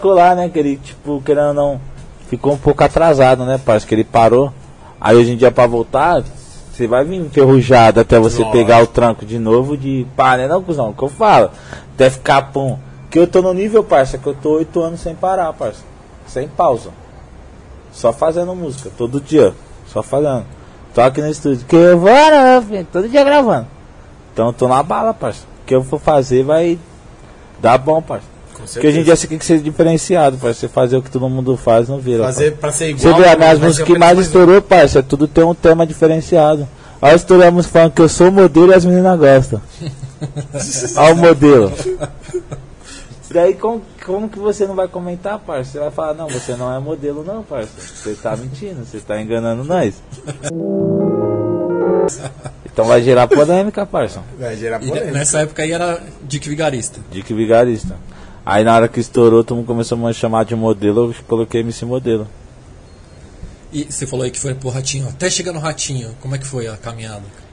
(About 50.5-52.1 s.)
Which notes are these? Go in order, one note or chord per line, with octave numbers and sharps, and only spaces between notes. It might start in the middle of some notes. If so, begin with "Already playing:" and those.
Already playing: E3
G3
A2
F3 G#4
D#4
F3
F3
A#4
F#3 G4 A4